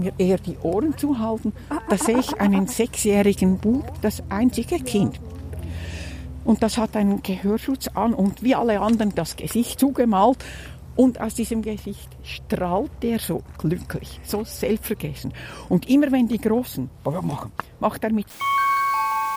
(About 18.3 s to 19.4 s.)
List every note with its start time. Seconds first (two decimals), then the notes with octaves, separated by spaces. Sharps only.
18.40 C#6 C#7
18.58 G6
18.77 G6
18.94 A5
19.11 A5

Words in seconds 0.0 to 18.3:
mir eher die Ohren zuhalten. Da sehe ich einen sechsjährigen Bub, das einzige Kind. Und das hat einen Gehörschutz an und wie alle anderen das Gesicht zugemalt. Und aus diesem Gesicht strahlt er so glücklich, so selbstvergessen. Und immer wenn die Großen machen, macht er mit